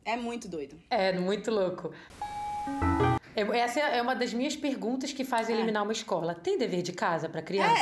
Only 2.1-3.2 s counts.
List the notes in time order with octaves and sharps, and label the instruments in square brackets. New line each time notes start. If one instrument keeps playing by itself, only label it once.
[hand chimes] G#5
[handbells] C#4
[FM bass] F2 [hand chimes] C#4 A5 B6 [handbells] E4 [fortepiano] E6
[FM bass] B2 [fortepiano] G#4 G5 [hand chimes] D6